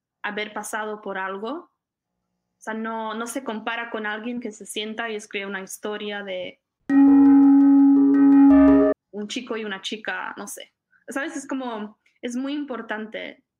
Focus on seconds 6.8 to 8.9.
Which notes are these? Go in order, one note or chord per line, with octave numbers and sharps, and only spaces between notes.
C#4
A#4
C#4
C#4
C#4
C#4
G#4
C#4
C#4
D#5
G#4